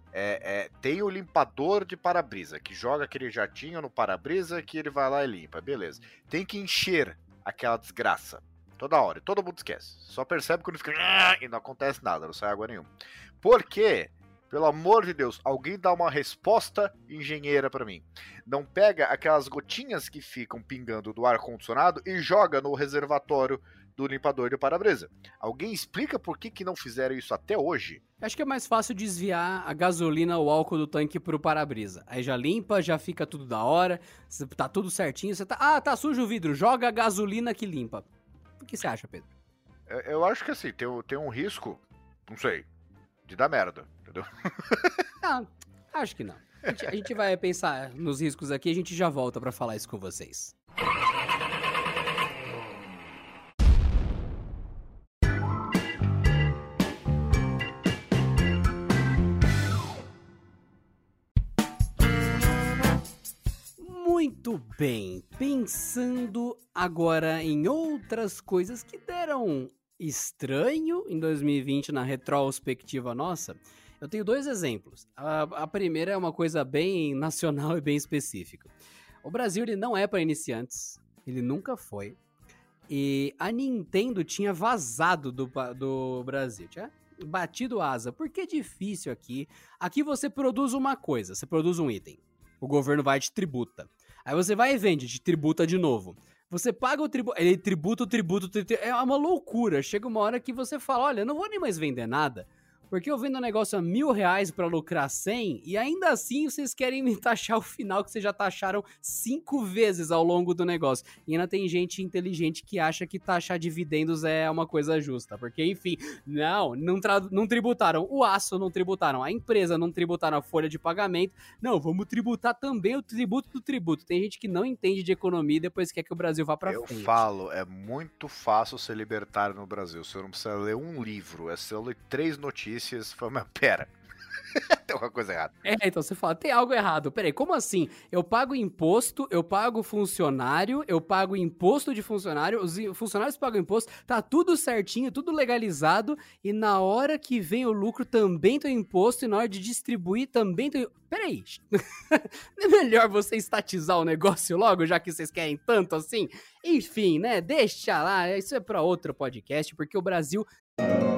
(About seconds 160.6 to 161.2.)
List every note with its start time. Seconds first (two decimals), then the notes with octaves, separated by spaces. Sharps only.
160.78 G#2 D#3 F#3 A#3 C#4 D#5
160.89 C#5
161.01 C5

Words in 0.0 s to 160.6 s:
é, é, tem o limpador de para-brisa, que joga aquele jatinho no para-brisa que ele vai lá e limpa, beleza. Tem que encher aquela desgraça. Toda hora, e todo mundo esquece. Só percebe quando fica. E não acontece nada, não sai água nenhuma. Por quê? Pelo amor de Deus, alguém dá uma resposta engenheira para mim. Não pega aquelas gotinhas que ficam pingando do ar condicionado e joga no reservatório do limpador de para-brisa. Alguém explica por que, que não fizeram isso até hoje? Acho que é mais fácil desviar a gasolina ou álcool do tanque pro para-brisa. Aí já limpa, já fica tudo da hora, tá tudo certinho. Você tá, ah, tá sujo o vidro, joga a gasolina que limpa. O que você acha, Pedro? Eu acho que assim, tem, tem um risco, não sei, de dar merda, entendeu? Não, acho que não. A gente, a gente vai pensar nos riscos aqui e a gente já volta para falar isso com vocês. Muito bem, pensando agora em outras coisas que deram estranho em 2020 na retrospectiva nossa, eu tenho dois exemplos. A, a primeira é uma coisa bem nacional e bem específica. O Brasil ele não é para iniciantes, ele nunca foi. E a Nintendo tinha vazado do, do Brasil, tinha batido asa. Porque é difícil aqui. Aqui você produz uma coisa, você produz um item. O governo vai te tributa. Aí você vai e vende, te tributa de novo. Você paga o tributo, ele tributa o tributo, é uma loucura. Chega uma hora que você fala, olha, não vou nem mais vender nada. Porque eu vendo um negócio a mil reais pra lucrar 100 e ainda assim vocês querem me taxar o final que vocês já taxaram cinco vezes ao longo do negócio. E ainda tem gente inteligente que acha que taxar dividendos é uma coisa justa. Porque, enfim, não, não, não tributaram o aço, não tributaram a empresa, não tributaram a folha de pagamento. Não, vamos tributar também o tributo do tributo. Tem gente que não entende de economia e depois quer que o Brasil vá pra eu frente. Eu falo, é muito fácil ser libertário no Brasil. Você não precisa ler um livro, é só ler três notícias notícias. Foi, mas pera. tem alguma coisa errada. É, então você fala, tem algo errado. Peraí, como assim? Eu pago imposto, eu pago funcionário, eu pago imposto de funcionário, os funcionários pagam imposto, tá tudo certinho, tudo legalizado, e na hora que vem o lucro também tem imposto, e na hora de distribuir também tem. Peraí. Não é melhor você estatizar o negócio logo, já que vocês querem tanto assim? Enfim, né? Deixa lá, isso é para outro podcast, porque o Brasil